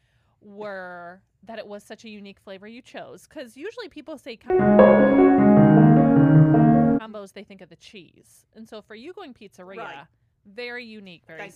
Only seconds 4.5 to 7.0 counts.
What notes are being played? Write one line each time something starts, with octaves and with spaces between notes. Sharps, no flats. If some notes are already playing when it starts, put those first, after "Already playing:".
Already playing: F#4
G#3
C#5
C#4
F#4
G#3
D#3
A#3
C#4
D#3
D#3
A#3
C#4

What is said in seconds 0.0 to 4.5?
were that it was such a unique flavor you chose. Because usually people say mm-hmm.